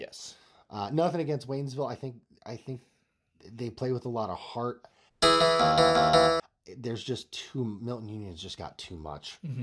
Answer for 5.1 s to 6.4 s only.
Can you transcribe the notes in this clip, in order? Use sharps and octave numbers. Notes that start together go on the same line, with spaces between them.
E3 E4 G#4
E3
D#2
E3
D#2
E3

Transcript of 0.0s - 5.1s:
Yes. Uh, nothing against Waynesville. I think I think they play with a lot of heart.